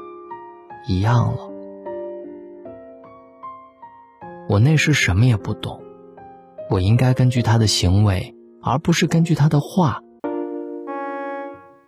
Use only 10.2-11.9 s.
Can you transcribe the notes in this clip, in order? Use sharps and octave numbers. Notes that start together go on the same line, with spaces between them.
D4 F4 A#4
C#4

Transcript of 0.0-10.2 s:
一样了。我那时什么也不懂。我应该根据他的行为，而不是根据他的话